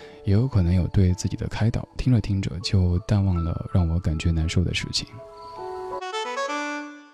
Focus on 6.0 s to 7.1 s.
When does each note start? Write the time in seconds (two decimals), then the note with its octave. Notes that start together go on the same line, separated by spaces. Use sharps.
6.01 F#4
6.13 A4
6.25 B3
6.36 C#5
6.48 D4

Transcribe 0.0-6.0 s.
也有可能有对自己的开导，听着听着就淡忘了让我感觉难受的事情。